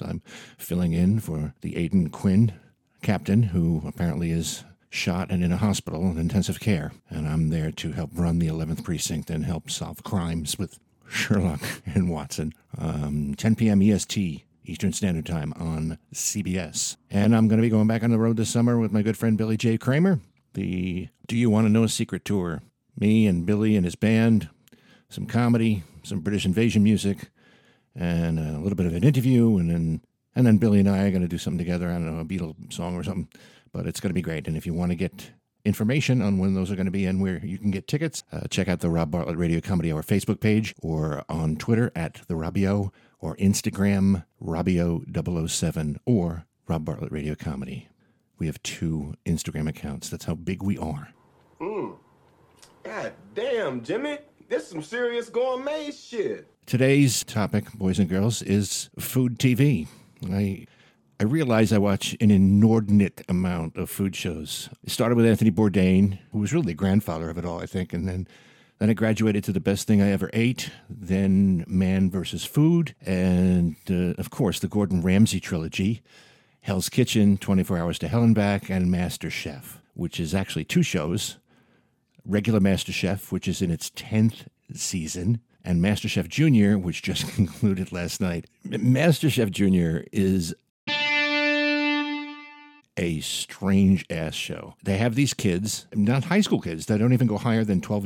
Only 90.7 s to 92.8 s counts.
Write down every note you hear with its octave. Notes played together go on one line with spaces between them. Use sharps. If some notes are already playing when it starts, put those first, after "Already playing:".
D4